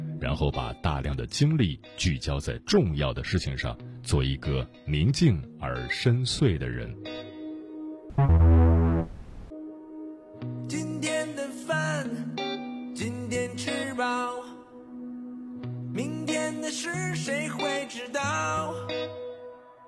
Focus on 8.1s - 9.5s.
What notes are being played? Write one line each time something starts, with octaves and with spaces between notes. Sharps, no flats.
C#3
E2
E2
E2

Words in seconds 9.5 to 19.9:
今天的饭，今天吃饱，明天的事谁会知道？